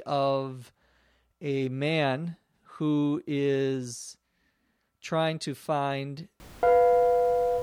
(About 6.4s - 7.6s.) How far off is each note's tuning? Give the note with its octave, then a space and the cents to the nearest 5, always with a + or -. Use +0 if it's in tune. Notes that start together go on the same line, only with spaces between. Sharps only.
B4 +0 F5 +0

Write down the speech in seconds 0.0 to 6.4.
of a man who is trying to find